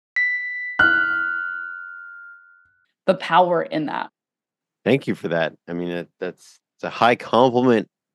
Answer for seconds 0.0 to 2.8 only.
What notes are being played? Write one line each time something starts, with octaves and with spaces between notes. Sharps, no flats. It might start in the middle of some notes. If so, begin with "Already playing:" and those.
B6
F6 F#6